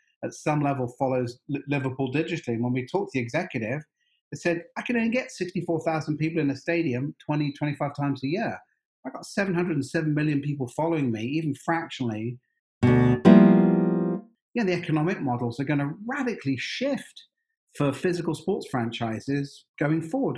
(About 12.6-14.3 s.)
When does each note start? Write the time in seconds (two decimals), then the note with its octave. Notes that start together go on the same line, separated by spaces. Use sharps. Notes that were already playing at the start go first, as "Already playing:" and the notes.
12.83 D2 B2
13.25 F3 G3 A#3 B3 E4